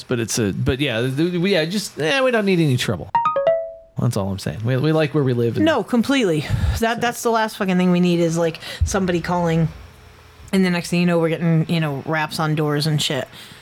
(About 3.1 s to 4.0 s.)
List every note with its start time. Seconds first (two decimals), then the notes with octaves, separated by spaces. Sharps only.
3.15 A#5
3.25 D#6
3.36 C#5
3.47 E5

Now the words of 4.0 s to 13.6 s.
That's all I'm saying. We, we like where we live. And, No, completely. That that's the last fucking thing we need is like somebody calling, and the next thing you know, we're getting you know raps on doors and shit.